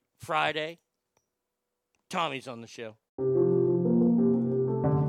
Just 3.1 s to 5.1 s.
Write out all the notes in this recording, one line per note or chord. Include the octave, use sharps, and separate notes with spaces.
C3
F3
F3
F3
A#3
A#3
C3
C3
C3
A3
D3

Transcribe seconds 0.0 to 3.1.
Friday. Tommy's on the show.